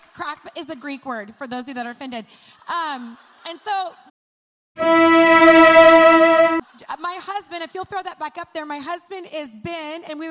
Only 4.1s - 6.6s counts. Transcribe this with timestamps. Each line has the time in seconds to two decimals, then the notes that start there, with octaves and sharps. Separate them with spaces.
4.79 E4 E5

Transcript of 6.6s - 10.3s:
my husband, if you'll throw that back up there, my husband is Ben, and we've